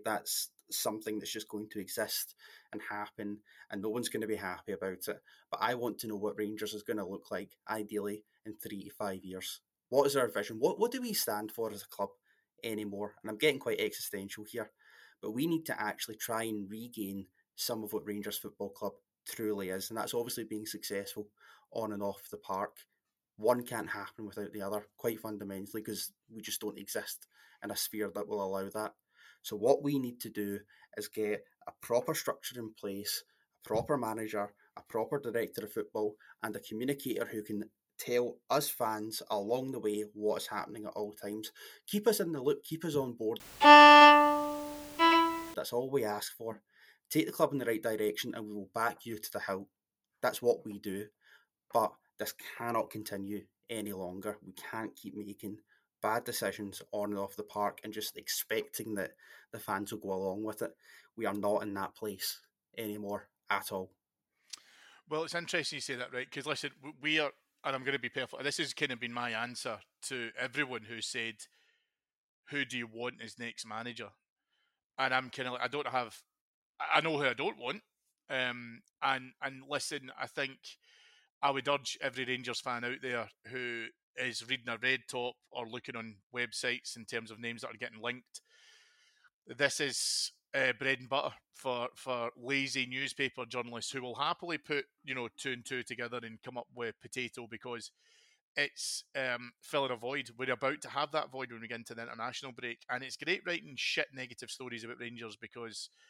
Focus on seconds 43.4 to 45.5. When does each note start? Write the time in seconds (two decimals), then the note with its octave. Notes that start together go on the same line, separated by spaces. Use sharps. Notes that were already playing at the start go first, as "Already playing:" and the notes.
43.63 D4
45.00 E4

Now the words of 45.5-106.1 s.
That's all we ask for. Take the club in the right direction and we will back you to the hilt. That's what we do. But this cannot continue any longer. We can't keep making bad decisions on and off the park and just expecting that the fans will go along with it. We are not in that place anymore at all. Well, it's interesting you say that, right? Because listen, we are, and I'm going to be perfect. This has kind of been my answer to everyone who said, "Who do you want as next manager?" And I'm kind of like, I don't have I know who I don't want. Um, and and listen, I think I would urge every Rangers fan out there who is reading a red top or looking on websites in terms of names that are getting linked. This is uh, bread and butter for for lazy newspaper journalists who will happily put you know two and two together and come up with potato because it's um, filling a void. We're about to have that void when we get into the international break, and it's great writing shit negative stories about Rangers because